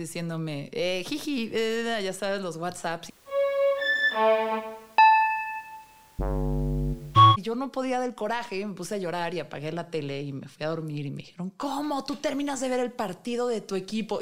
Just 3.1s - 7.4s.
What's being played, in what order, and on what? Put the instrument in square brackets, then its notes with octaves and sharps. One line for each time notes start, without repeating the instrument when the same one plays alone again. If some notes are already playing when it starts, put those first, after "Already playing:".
[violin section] C#5
A6
A3
[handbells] A5
[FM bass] G1
[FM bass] A2 [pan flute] C#6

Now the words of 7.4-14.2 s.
Y yo no podía del coraje. Me puse a llorar y apagué la tele y me fui a dormir. Y me dijeron, ¿cómo? ¿Tú terminas de ver el partido de tu equipo?